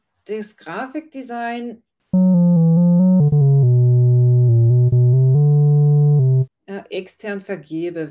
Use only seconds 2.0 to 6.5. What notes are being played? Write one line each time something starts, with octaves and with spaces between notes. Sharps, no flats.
F#3
F3
E3
F3
F#3
D3
D3
C#3
B2
A#2
B2
B2
C3
D3
C3